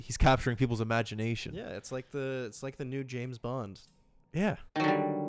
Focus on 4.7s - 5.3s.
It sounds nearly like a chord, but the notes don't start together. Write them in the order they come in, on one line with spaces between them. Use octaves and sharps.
D#3 F#3 D3 G3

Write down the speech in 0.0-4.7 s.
He's capturing people's imagination. Yeah, it's like the it's like the new James Bond. Yeah.